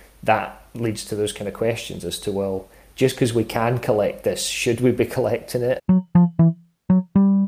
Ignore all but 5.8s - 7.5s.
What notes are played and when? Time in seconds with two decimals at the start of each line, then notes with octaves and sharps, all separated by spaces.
5.89 F#3
6.15 F3
6.39 E3
6.90 F#3
7.16 G3